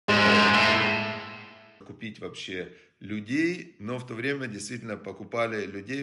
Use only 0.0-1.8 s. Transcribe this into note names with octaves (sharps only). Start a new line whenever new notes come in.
G#2 G#3
F#2
G#2
A2